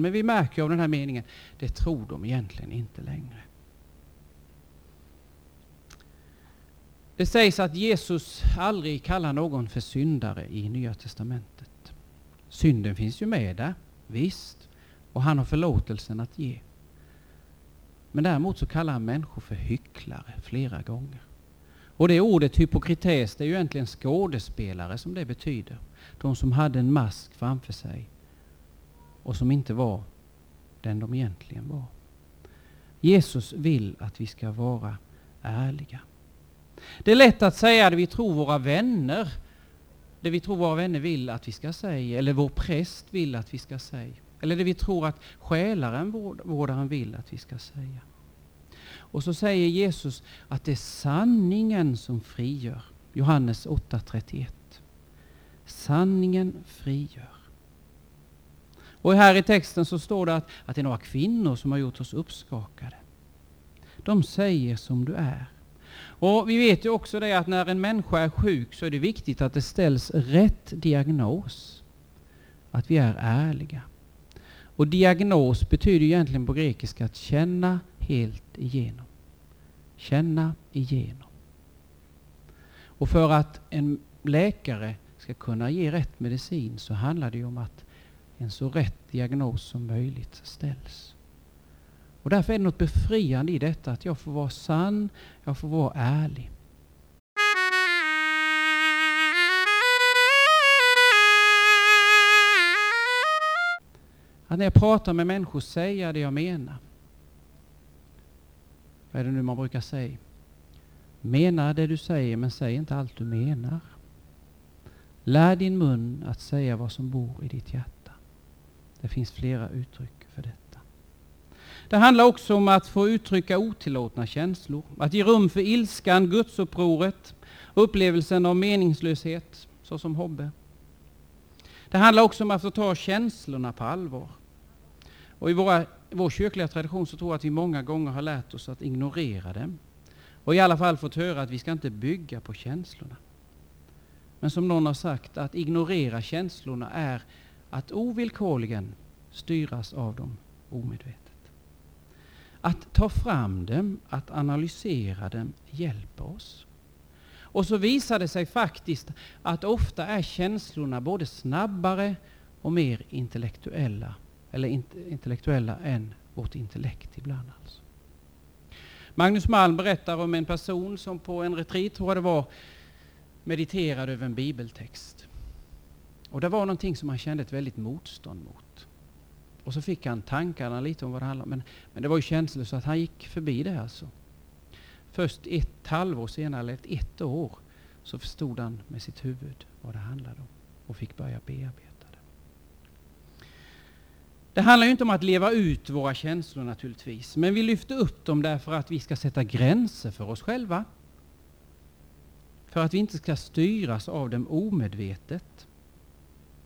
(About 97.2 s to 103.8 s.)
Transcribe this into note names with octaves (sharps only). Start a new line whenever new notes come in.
G#4
F#4
F#4
F4
D#4
F4
F#4
G#4
B4
B4
B4
C#5
D#5
C#5
B4
B4
G#4
F4
G#4
A#4
B4
D#5
D#5
F5